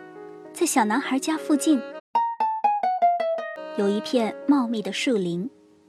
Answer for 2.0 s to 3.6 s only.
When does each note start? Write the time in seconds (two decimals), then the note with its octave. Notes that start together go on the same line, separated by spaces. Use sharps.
2.15 A#5
2.40 A5
2.64 G#5
2.83 F#5
3.02 F5
3.20 E5
3.38 D#5